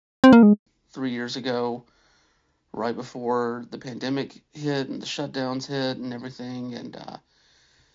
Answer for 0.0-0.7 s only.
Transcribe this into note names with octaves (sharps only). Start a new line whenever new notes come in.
C4
A#3
G#3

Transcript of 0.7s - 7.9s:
three years ago, right before the pandemic hit and the shutdowns hit and everything. And uh,